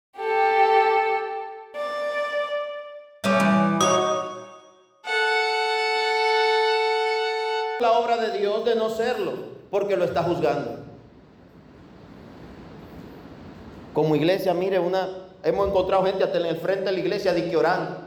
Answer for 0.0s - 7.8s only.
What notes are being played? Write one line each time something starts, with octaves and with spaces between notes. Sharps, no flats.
G4 A4
D5
G3 A3 C#4 D6 D#6 G6
E3
D#4 F#4 C#5 D#6
A4 F#5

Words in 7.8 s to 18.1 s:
la obra de Dios de no serlo, porque lo está juzgando. Como iglesia, mire, una, hemos encontrado gente hasta en el frente de la iglesia de que orando